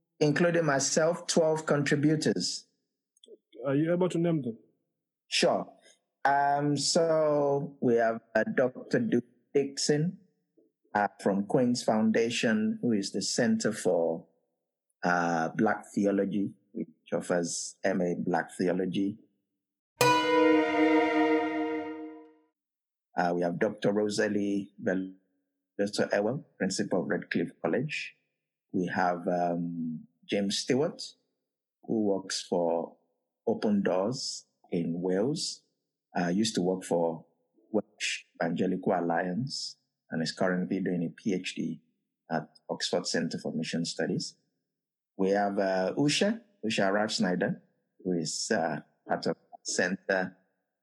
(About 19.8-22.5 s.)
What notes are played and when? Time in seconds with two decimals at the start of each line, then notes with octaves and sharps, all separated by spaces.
20.01 D#4 A#4 B4 F5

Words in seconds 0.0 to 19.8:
Including myself, 12 contributors. Are you able to name them? Sure. Um, so we have uh, Dr. Dulcie Dixon uh, from Queen's Foundation, who is the Center for uh, Black Theology which offers MA Black Theology.